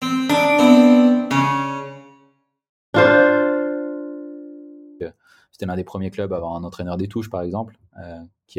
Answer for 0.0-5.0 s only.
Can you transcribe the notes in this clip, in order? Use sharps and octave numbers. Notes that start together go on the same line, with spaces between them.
C4
D4 D5
B3 C4 E4
C#3 C#4
D4 F4 C5